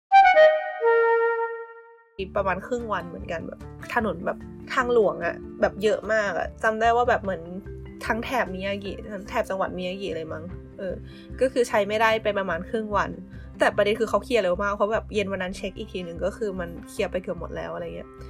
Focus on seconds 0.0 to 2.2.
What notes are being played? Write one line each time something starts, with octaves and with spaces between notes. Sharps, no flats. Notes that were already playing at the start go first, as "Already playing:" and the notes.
G5
F#5
D#5
A#4